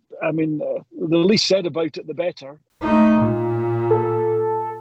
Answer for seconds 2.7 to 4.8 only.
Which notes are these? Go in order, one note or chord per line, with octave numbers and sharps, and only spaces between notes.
A3 D#4
A#2
A4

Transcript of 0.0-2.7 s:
I mean, uh, the least said about it, the better.